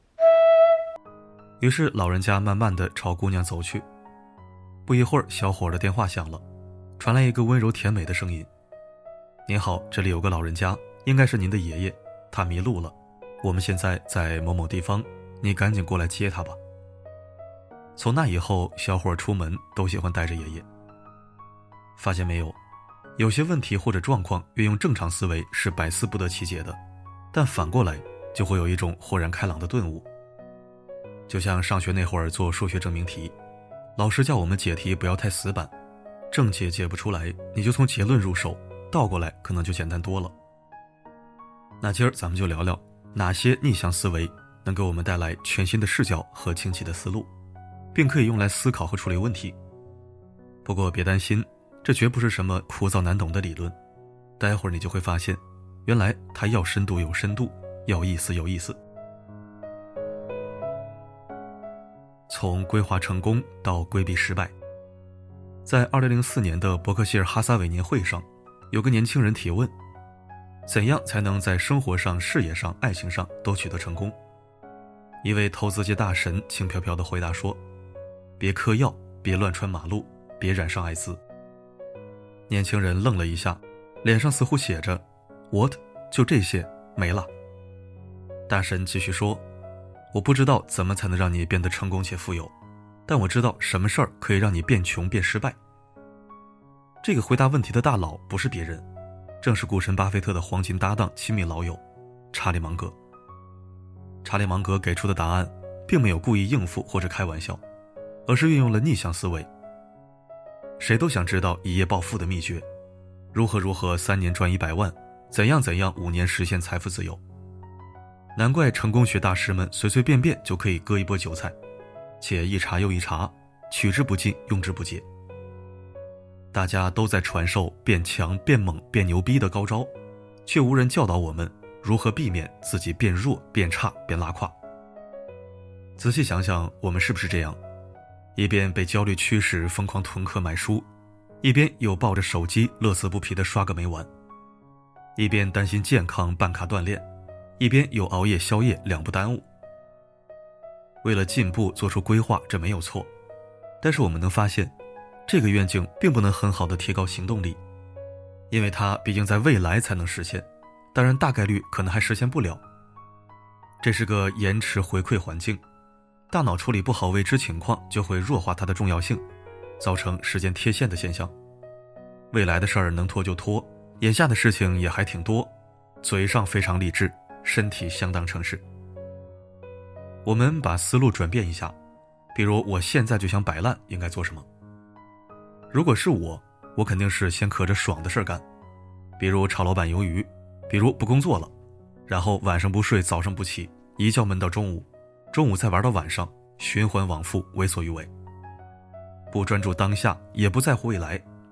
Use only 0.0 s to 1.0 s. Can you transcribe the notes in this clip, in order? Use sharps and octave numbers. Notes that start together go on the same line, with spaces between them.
E5